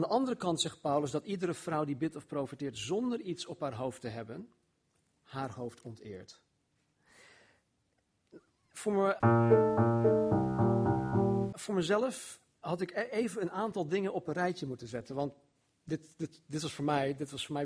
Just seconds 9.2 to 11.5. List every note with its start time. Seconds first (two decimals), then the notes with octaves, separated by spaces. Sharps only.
9.23 A#2
9.50 A3 D#4 A4
9.77 A#2
10.04 A3 D#4 A4
10.31 C2
10.58 A#2 G3
10.85 C2
11.13 A#2 G3